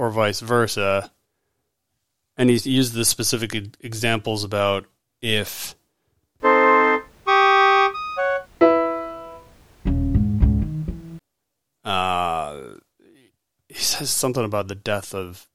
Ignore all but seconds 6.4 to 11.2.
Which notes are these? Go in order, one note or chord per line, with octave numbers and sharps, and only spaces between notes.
C4 D#4 A4 C5
G4 C#6 D#6
D#6
C#5 F#5
E4 B4
D#1 C#3
E2 G#2
C#2 G#2
D#3
E3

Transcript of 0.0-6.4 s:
or vice versa. And he's used the specific examples about if